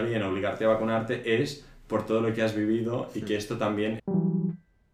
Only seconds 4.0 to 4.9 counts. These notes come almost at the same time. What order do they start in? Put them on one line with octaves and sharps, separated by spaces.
G3 F#3 E3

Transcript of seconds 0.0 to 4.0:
bien obligarte a vacunarte es por todo lo que has vivido y que esto también